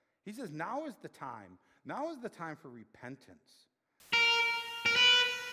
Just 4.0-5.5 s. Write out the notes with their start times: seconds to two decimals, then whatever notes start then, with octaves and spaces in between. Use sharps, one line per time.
4.13 A#4
4.86 A#4
4.96 B4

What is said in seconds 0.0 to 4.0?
He says, now is the time. Now is the time for repentance.